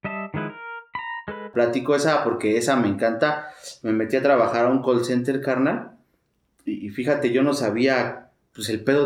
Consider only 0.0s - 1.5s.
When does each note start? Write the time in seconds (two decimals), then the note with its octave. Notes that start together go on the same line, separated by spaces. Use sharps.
0.05 G3 D#5 E5 A5
0.34 D#3 F3 G#3 E4 B4
0.50 A#4
0.95 A#5 B5
1.28 G#3 A4 B4 B5